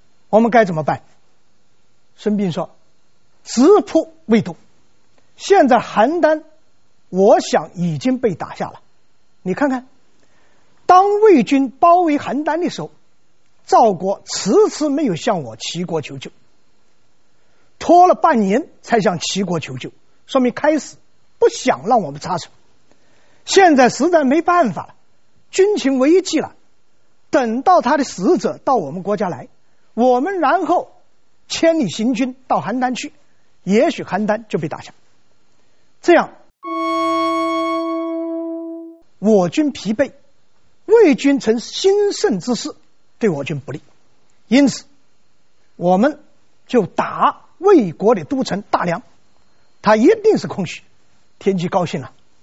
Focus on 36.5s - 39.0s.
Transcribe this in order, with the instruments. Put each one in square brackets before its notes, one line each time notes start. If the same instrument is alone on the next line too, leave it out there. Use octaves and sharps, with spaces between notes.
[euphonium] E4 [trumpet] C#6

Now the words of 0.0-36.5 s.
我们该怎么办？”孙膑说：“直扑魏都。”现在邯郸，我想已经被打下了。你看看，当魏军包围邯郸的时候，赵国迟迟没有向我齐国求救，拖了半年才向齐国求救，说明开始不想让我们插手。现在实在没办法了，军情危急了。等到他的使者到我们国家来，我们然后千里行军到邯郸去，也许邯郸就被打下。这样，